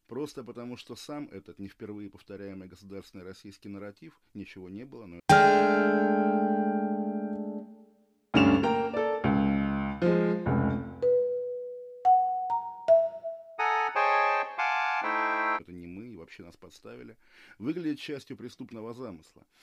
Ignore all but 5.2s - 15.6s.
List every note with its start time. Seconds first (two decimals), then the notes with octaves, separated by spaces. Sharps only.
5.29 G#3 A3 D4 G5 F6
8.34 D2 G2 C#4 D4 E7 F7
8.63 A#3 A#4 G5 A#5
8.93 A4 D5
9.24 C#2
10.02 F3 G#3
10.46 F1 C#2
11.03 B4
12.05 F#5
12.50 A#5
12.88 E5
13.59 A4 F#5 G#5 A#5 D#6
13.95 G#4 C5 C#5 D#5 G5 A5
14.58 F5 F#5 G#5 A5 C6 D6
15.03 A3 D#4 E4 C5 E5 G5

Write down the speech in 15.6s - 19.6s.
это не мы, и вообще нас подставили, выглядит частью преступного замысла.